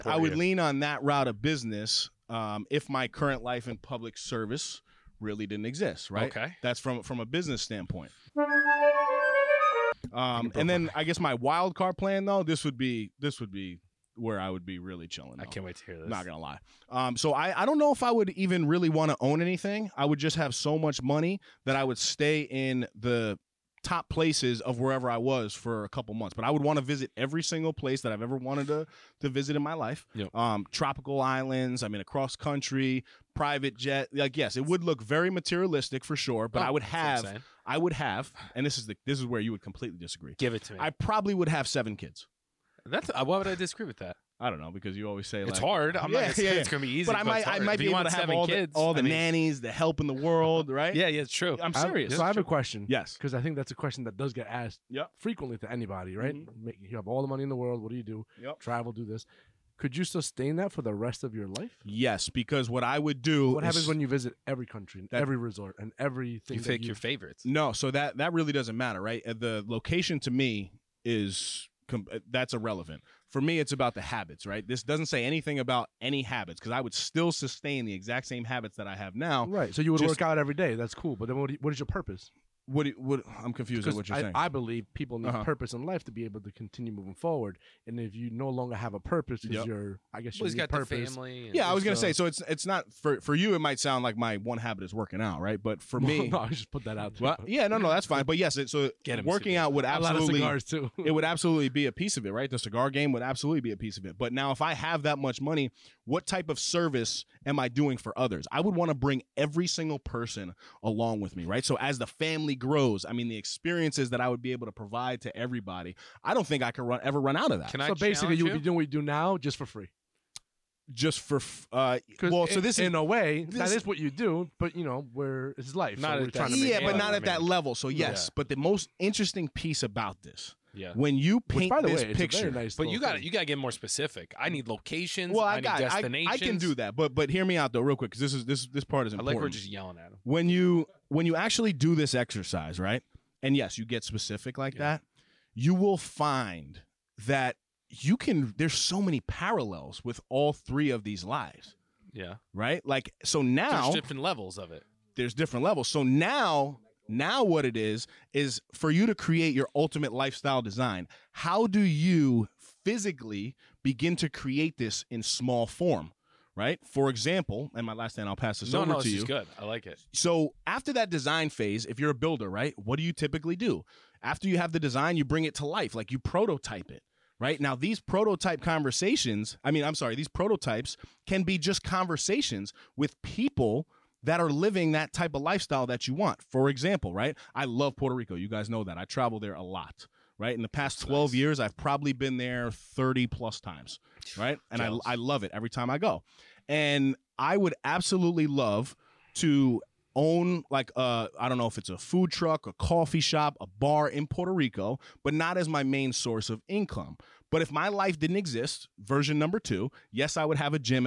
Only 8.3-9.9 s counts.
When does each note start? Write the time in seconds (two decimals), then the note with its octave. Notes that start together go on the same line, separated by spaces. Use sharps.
8.36 D4
8.49 G#6
8.65 A5
8.80 D5
8.94 C#6
9.07 C5
9.20 G6
9.33 C#5
9.46 D5
9.59 D#6
9.73 A#4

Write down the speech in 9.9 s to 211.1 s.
Um, and then I guess my wild card plan though, this would be this would be where I would be really chilling. I can't wait to hear this. Not gonna lie. Um, so I, I don't know if I would even really want to own anything. I would just have so much money that I would stay in the top places of wherever I was for a couple months. But I would want to visit every single place that I've ever wanted to to visit in my life. Yep. Um, tropical islands. I mean, across country, private jet. Like, yes, it would look very materialistic for sure. But Oh, I would that's what I'm have. I would have, and this is the this is where you would completely disagree. Give it to me. I probably would have seven kids. That's uh, why would I disagree with that? I don't know because you always say It's hard. I'm Yeah, not gonna yeah, yeah. it's gonna be easy. but I might I might be you able to have seven all kids, the all the I mean- nannies, the help in the world, right? Yeah, yeah, it's true. I'm I serious. so I have a question. Yes. Because I think that's a question that does get asked Yep. frequently to anybody, right? Mhm. Make, you have all the money in the world. What do you do? Yep. Travel, do this. Could you sustain that for the rest of your life? Yes, because what I would do. What is- happens when you visit every country, and That- every resort, and everything? You pick you, your favorites. No, so that that really doesn't matter, right? Uh, The location to me is uh, that's irrelevant. For me, it's about the habits, right? This doesn't say anything about any habits because I would still sustain the exact same habits that I have now. Right. So you would Just- work out every day. That's cool. But then what, do you- what is your purpose? What? do you- What? I'm confused at what you're I, saying. I believe people need Uh-huh. purpose in life to be able to continue moving forward. And if you no longer have a purpose, because Yep. you're, I guess you Well, he's need got purpose. the family. and- yeah, I was gonna so- say. So it's it's not for for you. It might sound like my one habit is working out, right? But for me, no, I just put that out. there. well, yeah, no, no, that's fine. But yes, it, so Get him working cigar. out would a lot of absolutely cigars too. it would absolutely be a piece of it, right? The cigar game would absolutely be a piece of it. But now, if I have that much money, what type of service am I doing for others? I would want to bring every single person along with me, right? So as the family grows, I mean, the experiences that I would be able to provide to everybody, I don't think I could run ever run out of that. Can I so basically, you would be doing what you do now just for free. Just for f- uh, 'Cause well, so in- this is in a way that this- is what you do, but you know, where it's life. Not so we're at trying that to make yeah, but not at that level. So yes, Yeah. but the most interesting piece about this, Yeah. when you Which, paint by the this way, picture, nice. But you got to you got to get more specific. I mm. need locations. well, I, I need got, I, destinations. I can do that, but but hear me out though, real quick, because this is this this part is important. I like we're just yelling at him. when you when you actually do this exercise, right? And yes, you get specific like that, you will find that you can there's so many parallels with all three of these lives, Yeah. right? Like so now There's different levels of it. there's different levels. So now now what it is is for you to create your ultimate lifestyle design. How do you physically begin to create this in small form? Right. For example, and my last thing, I'll pass this no, over no, to this you is good. I like it. so after that design phase, if you're a builder, right, what do you typically do? After you have the design, you bring it to life, like you prototype it. Right now, these prototype conversations, I mean, I'm sorry, these prototypes can be just conversations with people that are living that type of lifestyle that you want. For example, right? I love Puerto Rico. You guys know that. I travel there a lot, right? In the past 12 years, I've probably been there 30 plus times, right? And I, I love it every time I go. And I would absolutely love to own like uh I don't know if it's a food truck, a coffee shop, a bar in Puerto Rico, but not as my main source of income. But if my life didn't exist, version number 2, yes, I would have a gym